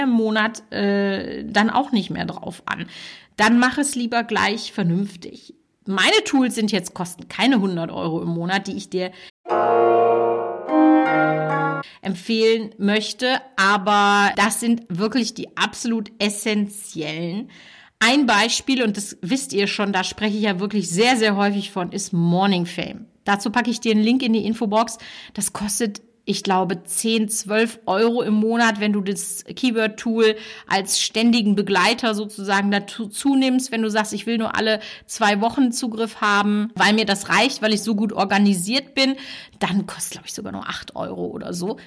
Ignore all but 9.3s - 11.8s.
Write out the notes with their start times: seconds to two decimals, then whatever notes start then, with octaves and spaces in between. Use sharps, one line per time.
9.49 A#2 F3 F#3 G#3 F4 A4 A#4
10.69 C4 D#4 C6
11.06 D#3 F5 A#5
11.49 C#4 C#5